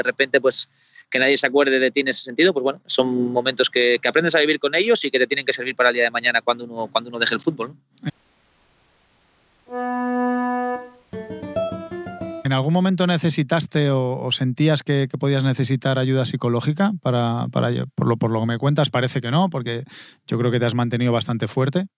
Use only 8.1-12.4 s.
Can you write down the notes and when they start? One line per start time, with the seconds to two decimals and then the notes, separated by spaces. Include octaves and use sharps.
9.69 B3
11.13 A3
11.30 D#4
11.43 D4
11.56 E5
11.72 E4
11.91 F4
12.06 F5
12.21 E4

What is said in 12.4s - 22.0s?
¿En algún momento necesitaste o, o sentías que, que, podías necesitar ayuda psicológica para, para por, lo, por lo que me cuentas? Parece que no, porque yo creo que te has mantenido bastante fuerte.